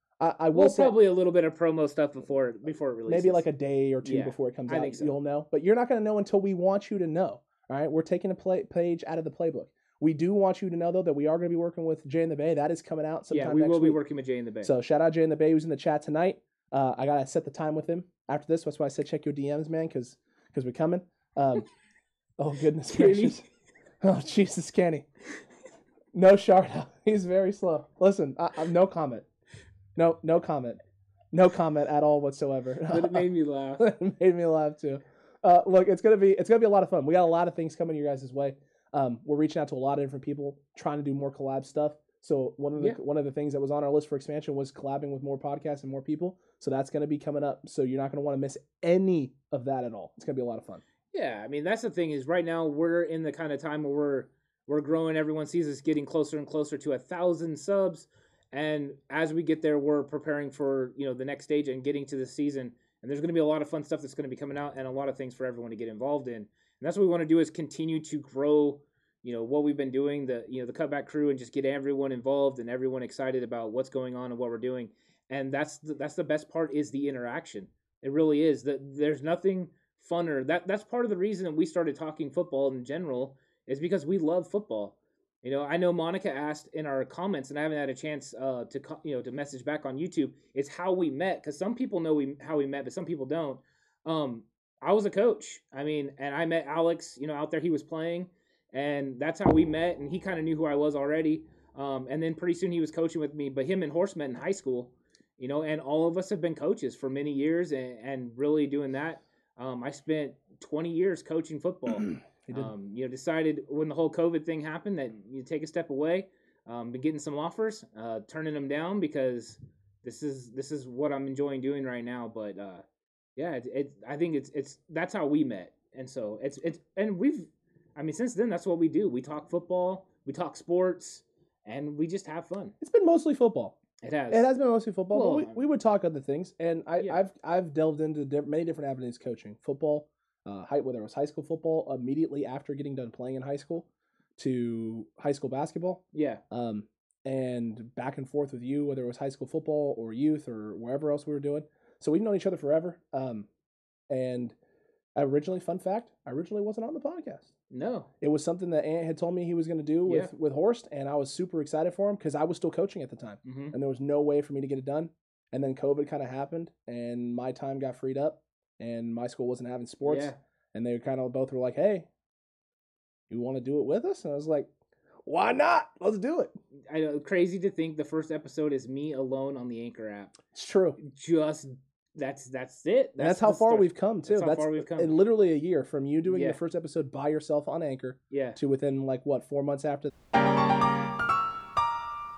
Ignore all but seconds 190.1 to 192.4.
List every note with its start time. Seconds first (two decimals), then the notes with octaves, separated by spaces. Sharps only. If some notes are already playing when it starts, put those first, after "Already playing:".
190.33 C#3 G3 A#3 G5 A#5
190.46 G5 A#5
190.57 A5 C#6
190.69 G5 A#5
190.81 A#5 D6
191.19 F6
191.29 C#6 E6
191.77 A#5 D6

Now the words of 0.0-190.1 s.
I, I will We'll say probably a little bit of promo stuff before before it releases. maybe like a day or two Yeah, before it comes I out. think so. You'll know, but you're not going to know until we want you to know. All right, we're taking a play, page out of the playbook. We do want you to know though that we are going to be working with Jay in the Bay. That is coming out sometime next week. yeah, we will be working with Jay in the Bay. So shout out Jay in the Bay who's in the chat tonight. Uh, I gotta set the time with him after this. That's why I said check your DMs, man, because because we're coming. Um, oh goodness gracious! Oh Jesus, Kenny. No Sharda. He's very slow. Listen, I, I'm no comment. No, no comment. No comment at all whatsoever. but it made me laugh. it made me laugh too. Uh, look, it's gonna be it's gonna be a lot of fun. We got a lot of things coming your guys' way. Um, we're reaching out to a lot of different people, trying to do more collab stuff. So one of the Yeah. one of the things that was on our list for expansion was collabing with more podcasts and more people. So that's gonna be coming up. So you're not gonna want to miss any of that at all. It's gonna be a lot of fun. Yeah, I mean that's the thing is right now we're in the kind of time where we're we're growing. Everyone sees us getting closer and closer to a thousand subs, and as we get there, we're preparing for you know the next stage and getting to the season. And there's going to be a lot of fun stuff that's going to be coming out, and a lot of things for everyone to get involved in. And that's what we want to do is continue to grow. You know what we've been doing, the you know the cutback crew, and just get everyone involved and everyone excited about what's going on and what we're doing. And that's the, that's the best part is the interaction. It really is. That there's nothing funner. That that's part of the reason that we started talking football in general is because we love football. You know, I know Monica asked in our comments, and I haven't had a chance uh, to you know to message back on YouTube. Is how we met because some people know we how we met, but some people don't. Um, I was a coach. I mean, and I met Alex. You know, out there he was playing, and that's how we met. And he kind of knew who I was already. Um, and then pretty soon he was coaching with me. But him and Horse met in high school. You know, and all of us have been coaches for many years, and, and really doing that. Um, I spent 20 years coaching football. Um, you know, decided when the whole COVID thing happened that you take a step away. Um, been getting some offers, uh, turning them down because this is this is what I'm enjoying doing right now. But uh, yeah, it, it I think it's it's that's how we met, and so it's it's and we've I mean since then that's what we do. We talk football, we talk sports, and we just have fun. It's been mostly football. It has. It has been mostly football, Well, but we, we would talk other things. And I, Yeah. I've I've delved into many different avenues coaching football, uh, high, whether it was high school football immediately after getting done playing in high school, to high school basketball, yeah, um, and back and forth with you, whether it was high school football or youth or wherever else we were doing. So we've known each other forever. Um, and originally, fun fact, I originally wasn't on the podcast. No, It was something that Ant had told me he was going to do with Yeah. with Horst, and I was super excited for him because I was still coaching at the time hmm and there was no way for me to get it done. And then COVID kind of happened, and my time got freed up, and my school wasn't having sports, yeah, and they kind of both were like, "Hey, you want to do it with us?" And I was like, "Why not? Let's do it." I know. Crazy to think the first episode is me alone on the Anchor app. It's true. Just that's that's it. And that's how far start. we've come too. That's how far we've come. In literally a year from you doing Yeah. the first episode by yourself on Anchor Yeah, to within like what four months after